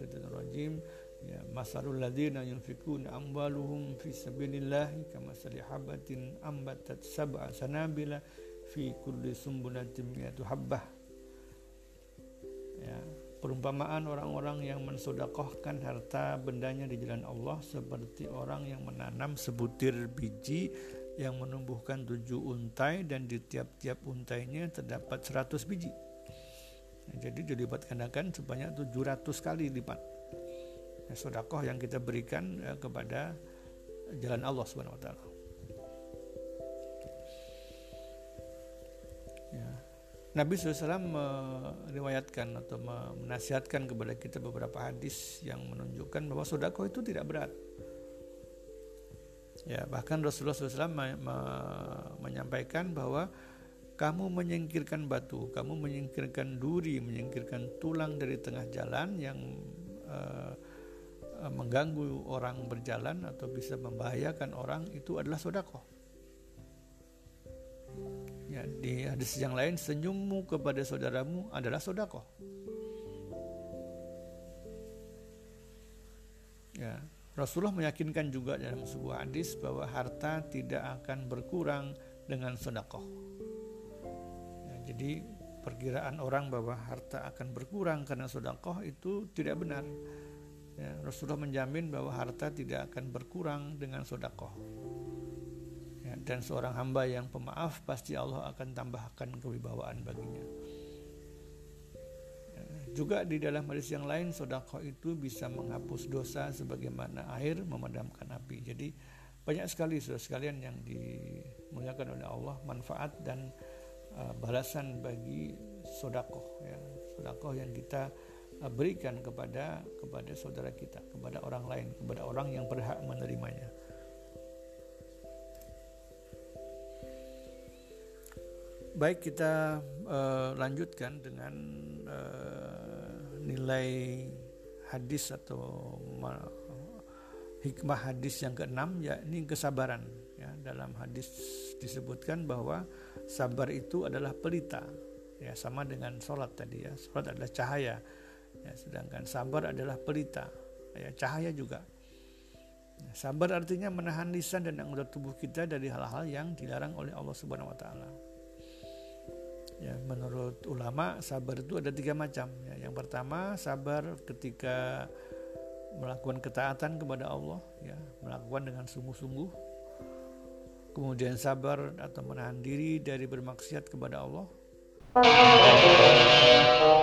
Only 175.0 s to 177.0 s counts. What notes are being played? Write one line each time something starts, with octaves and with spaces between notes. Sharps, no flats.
B3
D3 A#3
B3
B2
A#3
F#3
B2 G#3
D3
F3
B2
A#2
B2 D3
D3
D3
B2
D#3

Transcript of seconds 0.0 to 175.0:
rajim. Ya masalul ladzina yunfikuna amwaluhum fi sabilillah kama habatin ambatat sab'a sanabila fi kulli sumbulatin mi'atu habbah. Ya perumpamaan orang-orang yang mensodakohkan harta bendanya di jalan Allah seperti orang yang menanam sebutir biji yang menumbuhkan tujuh untai dan di tiap-tiap untainya terdapat seratus biji. Nah, jadi dilipat gandakan sebanyak 700 kali lipat. Ya, sodakoh yang kita berikan ya, kepada jalan Allah Subhanahu wa taala Nabi SAW meriwayatkan atau menasihatkan kepada kita beberapa hadis yang menunjukkan bahwa sodako itu tidak berat. Ya, bahkan Rasulullah SAW me me menyampaikan bahwa kamu menyingkirkan batu, kamu menyingkirkan duri, menyingkirkan tulang dari tengah jalan yang uh, mengganggu orang berjalan atau bisa membahayakan orang itu adalah sodako. Ya, di hadis yang lain senyummu kepada saudaramu adalah sodako. Ya, Rasulullah meyakinkan juga dalam sebuah hadis bahwa harta tidak akan berkurang dengan sodako. Ya, jadi perkiraan orang bahwa harta akan berkurang karena sodako itu tidak benar. Ya, Rasulullah menjamin bahwa harta tidak akan berkurang dengan sodako ya, dan seorang hamba yang pemaaf pasti Allah akan tambahkan kewibawaan baginya. Ya, juga di dalam hadis yang lain sodako itu bisa menghapus dosa sebagaimana air memadamkan api. Jadi banyak sekali saudara sekalian yang dimuliakan oleh Allah manfaat dan uh, balasan bagi sodako ya. Sodako yang kita uh, berikan kepada kepada saudara kita kepada orang lain kepada orang yang berhak menerimanya Baik kita uh, lanjutkan dengan uh, nilai hadis atau hikmah hadis yang keenam yakni kesabaran. Ya dalam hadis disebutkan bahwa sabar itu adalah pelita. Ya sama dengan sholat tadi ya. Sholat adalah cahaya. Ya sedangkan sabar adalah pelita. Ya cahaya juga. Ya, sabar artinya menahan lisan dan anggota tubuh kita dari hal-hal yang dilarang oleh Allah Subhanahu Wa Taala Ya, menurut ulama sabar itu ada tiga macam. Ya, yang pertama sabar ketika melakukan ketaatan kepada Allah, ya, melakukan dengan sungguh-sungguh. Kemudian sabar atau menahan diri dari bermaksiat kepada Allah.